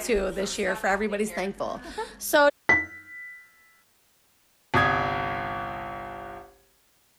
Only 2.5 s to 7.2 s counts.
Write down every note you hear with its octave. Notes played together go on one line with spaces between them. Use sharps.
B6
G1 C2 D#6 G#6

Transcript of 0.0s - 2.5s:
to this year for everybody's thankful. So,